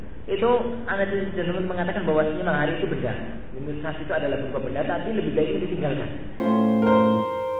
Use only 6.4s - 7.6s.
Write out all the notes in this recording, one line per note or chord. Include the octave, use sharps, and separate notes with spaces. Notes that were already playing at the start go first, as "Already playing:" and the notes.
Already playing: A2 A3 C#4 F4 C5
A#4
C5